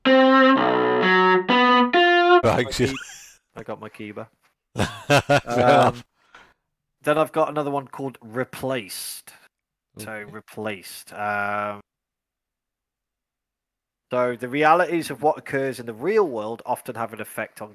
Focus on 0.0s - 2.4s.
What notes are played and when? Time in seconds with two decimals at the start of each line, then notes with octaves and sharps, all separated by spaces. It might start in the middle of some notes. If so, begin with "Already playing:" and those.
0.07 C4
0.57 B1
1.02 F#3
1.50 B3
1.94 F4